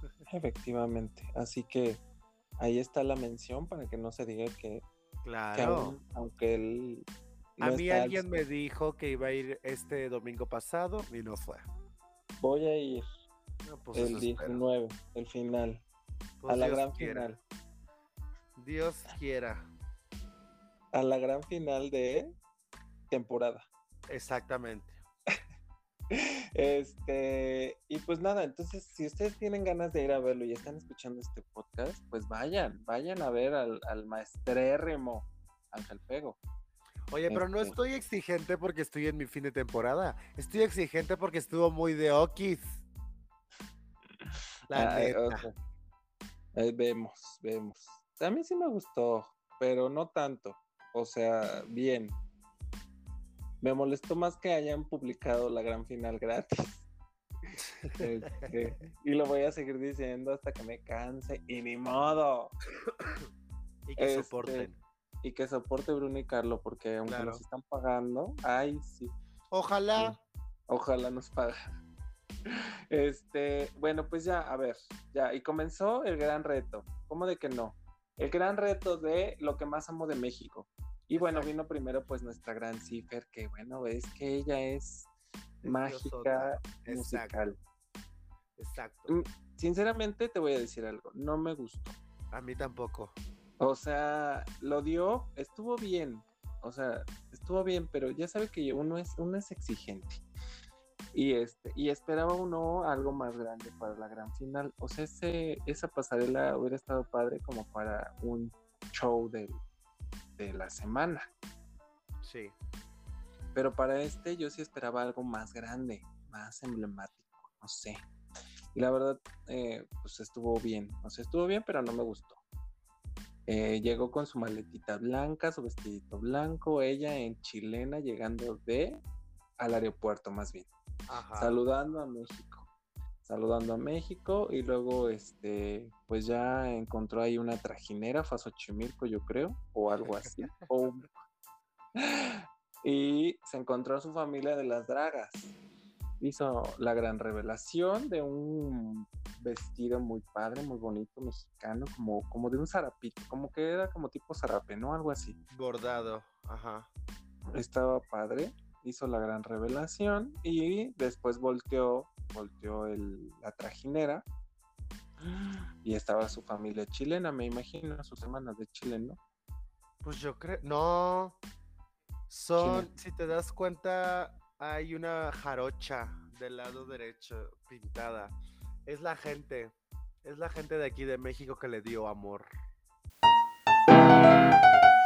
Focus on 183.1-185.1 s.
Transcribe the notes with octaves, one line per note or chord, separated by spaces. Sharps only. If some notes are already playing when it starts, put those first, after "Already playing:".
A#5
A5
C#2 C3 E3 G5
F#5
E5
F5
G5
F#5
F5
F#5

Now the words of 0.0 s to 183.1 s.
Efectivamente. Así que ahí está la mención para que no se diga que, claro. aunque él a mí alguien me dijo que iba a ir este domingo pasado y no fue. Voy a ir pues el 19, el final. Pues a la gran final. Dios quiera. A la gran final de temporada. Exactamente. este, y pues nada, entonces si ustedes tienen ganas de ir a verlo y están escuchando este podcast, pues vayan, vayan a ver al, al maestrérrimo Ángel Pego. Oye, pero no este. estoy exigente porque estoy en mi fin de temporada. Estoy exigente porque estuvo muy de okis. La neta. vemos, vemos. A mí sí me gustó, pero no tanto. O sea, bien. Me molestó más que hayan publicado la gran final gratis. Este, y lo voy a seguir diciendo hasta que me canse. Y ni modo. Y que este, soporten y que soporte Bruno y Carlo, porque aunque nos están pagando, ay, sí. Ojalá. Ojalá nos paguen. Este, bueno, pues ya, a ver, ya, y comenzó el gran reto. ¿Cómo de que no? El gran reto de lo que más amo de México. Y bueno, vino primero pues nuestra gran Cifer, que bueno, es que ella es, mágica, musical. Exacto. Mm, sinceramente te voy a decir algo, no me gustó. A mí tampoco. O sea, lo dio, estuvo bien. O sea, estuvo bien, pero ya sabe que uno es, uno es exigente. Y este, y esperaba uno algo más grande para la gran final. O sea, ese, esa pasarela hubiera estado padre como para un show de, de la semana. Sí. Pero para este yo sí esperaba algo más grande, más emblemático, no sé. Y la verdad, eh, pues estuvo bien. O sea, estuvo bien, pero no me gustó. Eh, llegó con su maletita blanca, su vestidito blanco, ella en chilena llegando de al aeropuerto más bien, saludando a México, saludando a México y luego este pues ya encontró ahí una trajinera, fue a Xochimilco yo creo, o algo así, y se encontró a su familia de las dragas. Hizo la gran revelación de un vestido muy padre, muy bonito, mexicano, como, como de un zarapito, como que era como tipo zarape, ¿no? Algo así. Bordado, ajá. Estaba padre, hizo la gran revelación y después volteó, volteó el, la trajinera y estaba su familia chilena, me imagino, sus hermanas de Chile, ¿no? Pues yo creo, no, son, si te das cuenta, hay una jarocha del lado derecho pintada. Es la gente, es la gente de aquí de México que le dio amor.